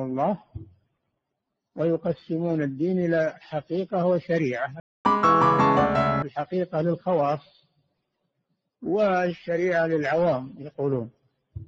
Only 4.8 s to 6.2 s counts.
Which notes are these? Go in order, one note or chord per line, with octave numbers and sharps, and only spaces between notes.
G#3 B5 D6
E3 C#6 E6
C#3 B5 D6
G#3 A5 C#6
D2 D5 F#5
C#3 E5